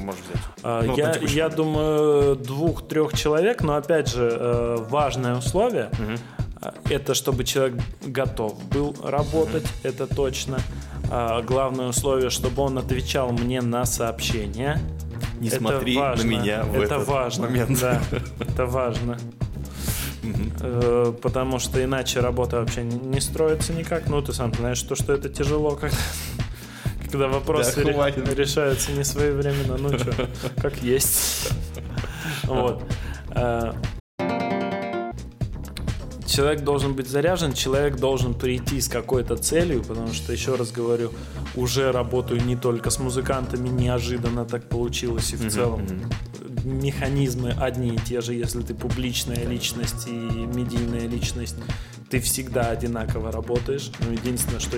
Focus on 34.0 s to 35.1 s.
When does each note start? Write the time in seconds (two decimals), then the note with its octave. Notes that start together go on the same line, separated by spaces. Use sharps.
34.19 C3 F3 G3
34.29 A#3
34.40 A#3
34.50 G3
34.61 A#3
34.71 G3
34.82 A#3
34.93 F4